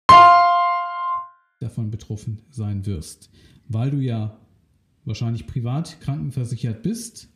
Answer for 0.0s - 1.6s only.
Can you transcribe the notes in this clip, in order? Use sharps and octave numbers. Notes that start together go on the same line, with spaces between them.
F5 C6